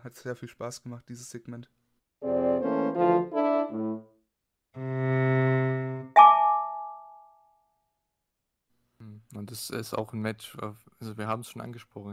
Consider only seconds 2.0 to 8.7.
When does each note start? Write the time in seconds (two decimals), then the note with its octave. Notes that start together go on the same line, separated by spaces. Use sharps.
2.22 F2 C3 C4 G#4 D5
2.61 E3 A3 A#3 C#4 A4 C5
2.96 D2 E3 F3 F4 A4
3.33 D4 E4 A4
3.70 A2
4.78 C3
6.16 E5 G#5 A5 D6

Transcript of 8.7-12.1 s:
Hm, und das ist auch ein Match, also wir haben es schon angesprochen.